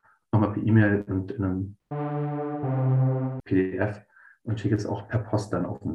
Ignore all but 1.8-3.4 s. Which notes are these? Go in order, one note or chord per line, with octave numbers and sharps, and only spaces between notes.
D3
C3